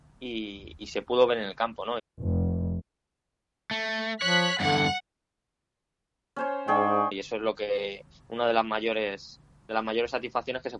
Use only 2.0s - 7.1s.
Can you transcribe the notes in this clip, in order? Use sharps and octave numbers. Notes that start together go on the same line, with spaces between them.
F1
A3
F3 C#5 F#6 B6
E2 G2 D3 F#5
C#4 C5 C#5
G#2 D4 G#4 G5 C#6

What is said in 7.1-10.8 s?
Y eso es lo que una de las mayores de las mayores satisfacciones que se